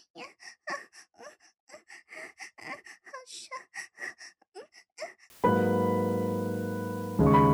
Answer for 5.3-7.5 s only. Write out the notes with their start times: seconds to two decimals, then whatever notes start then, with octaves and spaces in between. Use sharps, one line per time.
5.44 G#2 F#3 A#3 B4 B5
7.19 D#2 C#3 G#3
7.27 C#6
7.34 B5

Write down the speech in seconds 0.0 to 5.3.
呀，啊，好爽！”